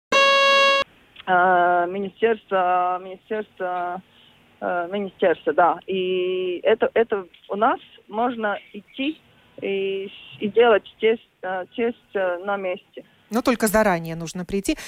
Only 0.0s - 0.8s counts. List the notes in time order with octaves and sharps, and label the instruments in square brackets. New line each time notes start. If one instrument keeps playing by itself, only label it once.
[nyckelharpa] C#5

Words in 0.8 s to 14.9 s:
э, министерство, министерство, э, министерство, да. И это, это у нас можно идти и, и делать тест, э, тест э, на месте. Но только заранее нужно прийти.